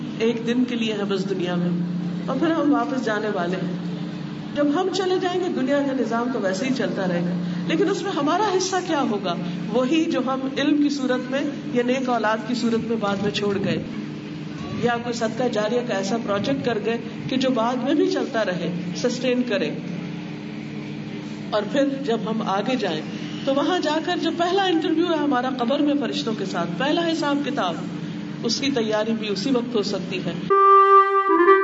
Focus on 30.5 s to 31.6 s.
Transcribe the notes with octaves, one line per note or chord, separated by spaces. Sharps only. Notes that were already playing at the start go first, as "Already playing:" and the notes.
Already playing: G4
E4
F4
G4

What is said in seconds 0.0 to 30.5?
ایک دن کے لیے ہیں بس دنیا میں۔ اور پھر ہم واپس جانے والے ہیں۔ جب ہم چلے جائیں گے، دنیا کا نظام تو ویسے ہی چلتا رہے گا۔ لیکن اس میں ہمارا حصہ کیا ہوگا؟ وہی جو ہم علم کی صورت میں یا نیک اولاد کی صورت میں بعد میں چھوڑ گئے یا کوئی صدقہ جاریہ کا ایسا پروجیکٹ کر گئے کہ جو بعد میں بھی چلتا رہے سسٹین کرے۔ اور پھر جب ہم آگے جائیں، تو وہاں جا کر جو پہلا انٹرویو ہے ہمارا قبر میں فرشتوں کے ساتھ، پہلا حساب کتاب، اس کی تیاری بھی اسی وقت ہو سکتی ہے